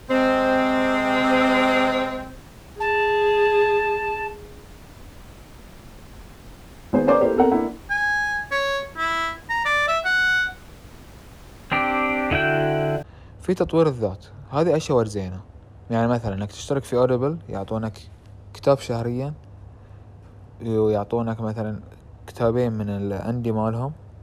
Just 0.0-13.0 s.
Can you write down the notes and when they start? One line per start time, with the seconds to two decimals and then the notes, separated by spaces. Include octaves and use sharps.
0.10 C3 G#3 C4
2.80 G#4 A5
6.93 G#1 B3 G#4 C5
7.07 A#3 C#4 G#4 C5 D5 D6
7.21 A3 A#3 E4 G4 C5
7.36 B3 C4 A4 A#4 F#5
7.51 A#3 D4 E4 F#5
7.90 G#5
8.51 C#5
8.97 E4
9.49 A#5
9.65 D5
9.88 E5
10.05 F#5
11.72 C4 D4 G4
12.31 D3 E4 F#4 G5